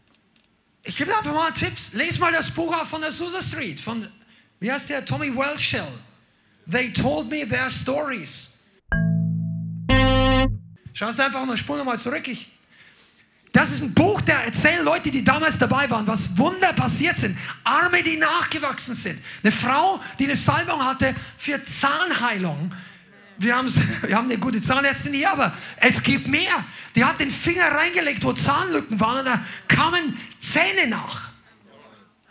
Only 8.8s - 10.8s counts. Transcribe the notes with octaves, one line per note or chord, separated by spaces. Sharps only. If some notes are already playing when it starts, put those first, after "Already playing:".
A2 E3 A3
D#1 G#2 C4